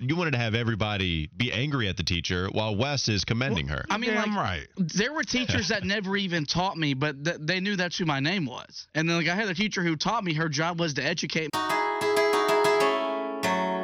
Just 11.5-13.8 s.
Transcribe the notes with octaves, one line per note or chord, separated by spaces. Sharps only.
D#4 F#4
E4 G#4
E4 G#4
E4 G#4
D#4 F#4
E4 G#4
E4 G#4
A3 C#4
F#3 A3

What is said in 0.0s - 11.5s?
You wanted to have everybody be angry at the teacher while Wes is commending her. I mean, Damn like, right. there were teachers that never even taught me, but th- they knew that's who my name was. And then like I had a teacher who taught me her job was to educate